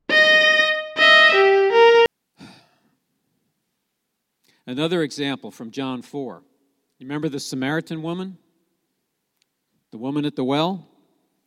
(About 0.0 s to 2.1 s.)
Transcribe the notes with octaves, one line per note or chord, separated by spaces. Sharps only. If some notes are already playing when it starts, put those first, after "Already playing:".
D#5 A#6
D#5 E5
G4
A#4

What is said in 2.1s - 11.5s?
Another example from John 4. You remember the Samaritan woman? The woman at the well?